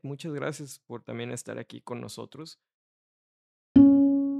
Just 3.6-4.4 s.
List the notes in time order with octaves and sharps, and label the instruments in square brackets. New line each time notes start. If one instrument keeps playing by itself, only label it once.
[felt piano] C#4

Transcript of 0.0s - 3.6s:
Muchas gracias por también estar aquí con nosotros.